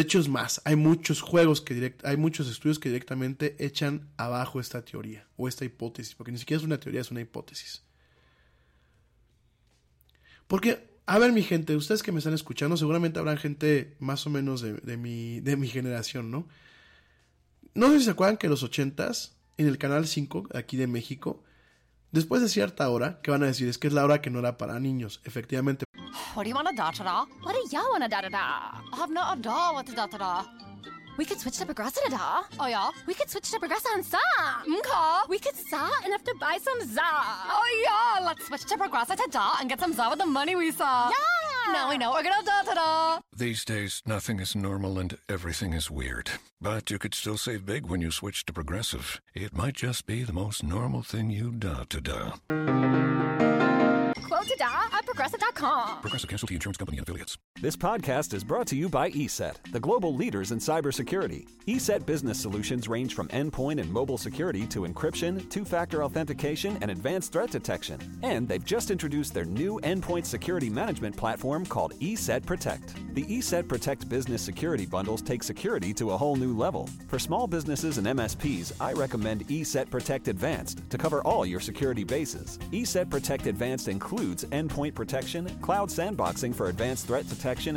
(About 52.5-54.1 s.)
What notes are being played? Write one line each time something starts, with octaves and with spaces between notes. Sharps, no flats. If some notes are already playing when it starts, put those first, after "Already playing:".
Already playing: D#3
C3
C3
D#3
D#3
A#3 D#4
C4 F4
A#3 D#4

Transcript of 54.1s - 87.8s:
Quote to da at Progressive.com. Progressive Casualty Insurance Company and affiliates. This podcast is brought to you by ESET, the global leaders in cybersecurity. ESET business solutions range from endpoint and mobile security to encryption, two factor authentication, and advanced threat detection. And they've just introduced their new endpoint security management platform called ESET Protect. The ESET Protect business security bundles take security to a whole new level. For small businesses and MSPs, I recommend ESET Protect Advanced to cover all your security bases. ESET Protect Advanced includes endpoint protection, cloud sandboxing for advanced threat detection